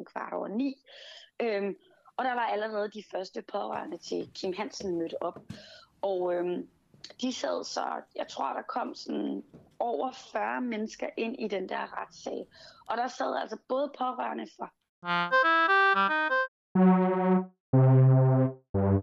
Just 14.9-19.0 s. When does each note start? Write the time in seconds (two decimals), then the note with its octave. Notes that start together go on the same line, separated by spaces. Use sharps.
15.05 F3
15.32 C5
15.44 E4
15.68 G4
15.95 G3
16.09 D#4
16.30 C5
16.75 F#3
17.73 C3
18.74 G2